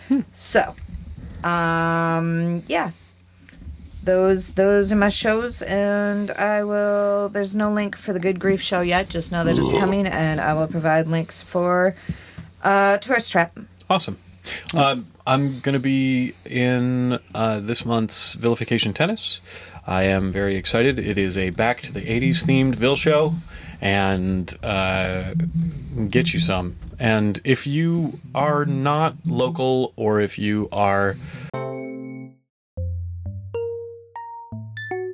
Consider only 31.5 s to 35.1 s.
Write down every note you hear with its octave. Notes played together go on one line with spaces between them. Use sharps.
C3 A3 C4 C#7
F2
G2
A#4
A#5
A2
A6
F#4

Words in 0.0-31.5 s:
So, um, yeah, those those are my shows, and I will. There's no link for the Good Grief show yet. Just know that it's coming, and I will provide links for uh, Tourist Trap. Awesome. Um, I'm going to be in uh, this month's Vilification Tennis. I am very excited. It is a back to the 80s themed Vil show, and uh, get you some. And if you are not local, or if you are.